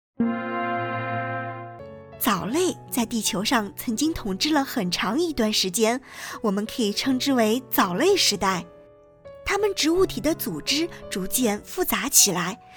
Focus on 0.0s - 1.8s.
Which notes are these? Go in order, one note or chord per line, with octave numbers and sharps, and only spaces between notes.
A#2 A#3 C4 F4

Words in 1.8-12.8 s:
藻类在地球上曾经统治了很长一段时间，我们可以称之为藻类时代。它们植物体的组织逐渐复杂起来，